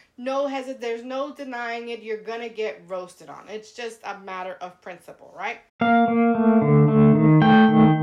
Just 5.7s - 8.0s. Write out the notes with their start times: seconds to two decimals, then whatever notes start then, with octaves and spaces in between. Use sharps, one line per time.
5.81 A#3 F5
6.08 A#3
6.35 A3
6.62 D3
6.88 A3
7.15 D#3
7.42 A3 G5
7.68 D#3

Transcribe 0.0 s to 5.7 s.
no hesit, there's no denying it. You're gonna get roasted on. It's just a matter of principle, right?